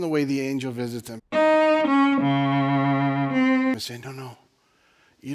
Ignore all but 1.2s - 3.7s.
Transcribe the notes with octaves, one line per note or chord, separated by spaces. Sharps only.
D#4
C#4
C#3
C4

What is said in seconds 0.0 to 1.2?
the way the angel visits them